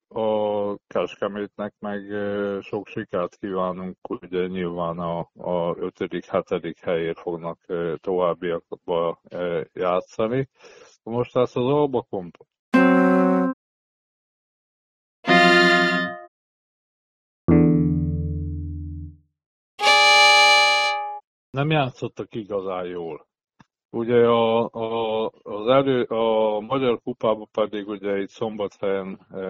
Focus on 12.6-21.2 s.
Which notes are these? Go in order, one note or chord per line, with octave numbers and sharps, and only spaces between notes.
F#3 C4
F3 F#3 C4 F4 D#5 F6 A6
E2 D3
G#4 D5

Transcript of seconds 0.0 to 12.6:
A Keskemétnek meg sok sikert kívánunk, ugye nyilván a, a 5.-7. helyért fognak továbbiakba játszani. Most ezt az Albakom